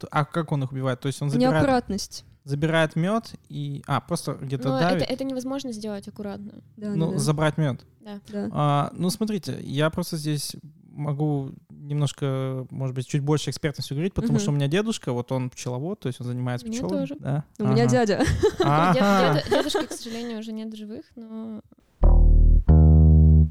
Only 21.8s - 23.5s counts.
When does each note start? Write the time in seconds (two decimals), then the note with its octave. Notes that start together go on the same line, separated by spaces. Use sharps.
22.03 D#1
22.69 D#2